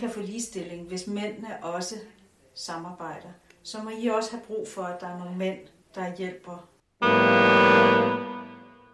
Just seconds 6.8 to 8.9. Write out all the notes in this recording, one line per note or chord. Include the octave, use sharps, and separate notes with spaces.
A2 F3 G3 A#3 B3 E4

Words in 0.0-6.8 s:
kan få ligestilling, hvis mændene også samarbejder, så må I også have brug for, at der er nogle mænd, der hjælper